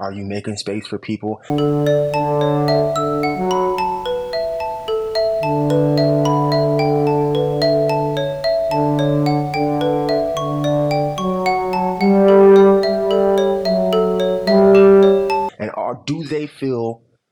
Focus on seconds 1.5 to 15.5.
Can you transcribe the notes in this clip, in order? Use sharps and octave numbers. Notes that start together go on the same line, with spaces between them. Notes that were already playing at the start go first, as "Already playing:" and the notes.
Already playing: D3 F#5
A4
D5
D3 A5
C#5
E5
D3 E6
F#5
F#3
B5
A5
B4
E5
A5
A4
E5
D3 A5
B4
E5
B5
E5
G5
A5
B4
E5
A5
C#5
E5
D3 A5
C#5
F#5
D3 G5
B4
E5
D3 C#6
D5
G5
F#3 C#6
F#5
A5
G3 F#5
A4
D5
G3 E5
A4
C#5
F#3 E5
A4
C#5
G3 E5
G4
C#5
A5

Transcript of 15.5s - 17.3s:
And are do they feel